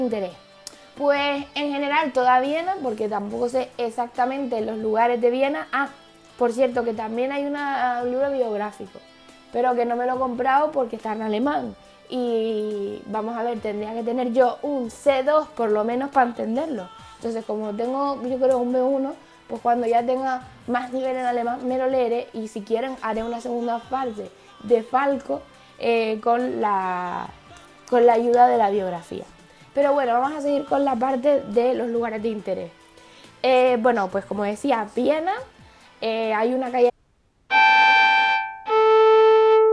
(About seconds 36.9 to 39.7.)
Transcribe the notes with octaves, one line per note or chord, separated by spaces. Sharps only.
G5 A5
A4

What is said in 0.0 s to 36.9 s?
interés. Pues en general toda Viena, porque tampoco sé exactamente los lugares de Viena. Ah, por cierto, que también hay una, un libro biográfico, pero que no me lo he comprado porque está en alemán. Y vamos a ver, tendría que tener yo un C2 por lo menos para entenderlo. Entonces, como tengo, yo creo, un B1, pues cuando ya tenga más nivel en alemán me lo leeré y si quieren haré una segunda parte de Falco eh, con, la, con la ayuda de la biografía. Pero bueno, vamos a seguir con la parte de los lugares de interés. Eh, bueno, pues como decía, Viena eh, hay una calle